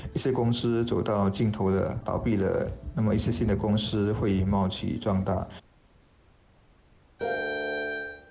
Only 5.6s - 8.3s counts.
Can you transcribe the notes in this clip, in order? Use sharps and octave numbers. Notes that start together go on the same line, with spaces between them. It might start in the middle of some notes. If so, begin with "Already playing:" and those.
D2 A#4 F5 G5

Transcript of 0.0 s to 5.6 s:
一些公司走到尽头了，倒闭了，那么一些新的公司会冒起壮大。